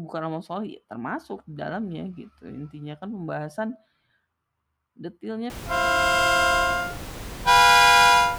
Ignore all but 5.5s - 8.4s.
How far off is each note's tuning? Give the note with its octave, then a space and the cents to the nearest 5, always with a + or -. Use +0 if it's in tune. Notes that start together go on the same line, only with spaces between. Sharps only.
E4 +30 C5 +20 F5 +10
B4 -10 F5 +0 G#5 -40